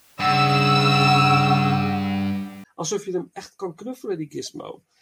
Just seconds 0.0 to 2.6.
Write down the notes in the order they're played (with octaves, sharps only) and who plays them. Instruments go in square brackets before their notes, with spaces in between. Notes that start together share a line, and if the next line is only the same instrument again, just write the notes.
[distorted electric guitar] G2 [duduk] C#3 [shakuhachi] F#5 [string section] E6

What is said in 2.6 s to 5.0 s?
Alsof je hem echt kan knuffelen, die gizmo.